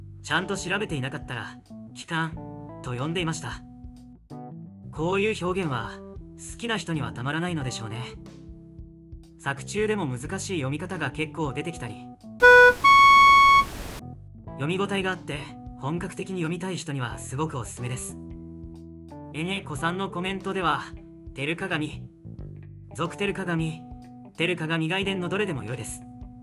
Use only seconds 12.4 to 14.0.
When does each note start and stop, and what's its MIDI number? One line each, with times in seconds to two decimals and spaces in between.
12.42 12.69 71
12.84 13.60 85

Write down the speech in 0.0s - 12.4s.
ちゃんと調べていなかったら期間と呼んでいました。こういう表現は好きな人にはたまらないのでしょうね。作中でも難しい読み方が結構出てきたり